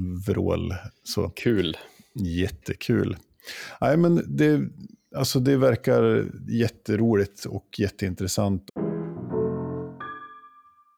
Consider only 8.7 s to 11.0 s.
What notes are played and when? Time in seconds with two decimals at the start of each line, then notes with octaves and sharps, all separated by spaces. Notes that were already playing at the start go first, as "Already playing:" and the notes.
8.76 C#2 E3 G3 G#3
9.16 B1
9.30 F1 F#3 A3 A4
10.00 D6 G#6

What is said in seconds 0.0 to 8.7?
vrål. Så Kul. Jättekul. Nej, men det, alltså det verkar jätteroligt och jätteintressant.